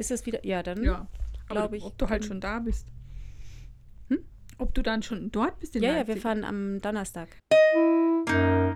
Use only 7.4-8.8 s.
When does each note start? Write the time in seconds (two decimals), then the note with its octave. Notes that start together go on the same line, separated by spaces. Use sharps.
7.51 D#5
7.73 E4
8.27 F#2 A#3 D#4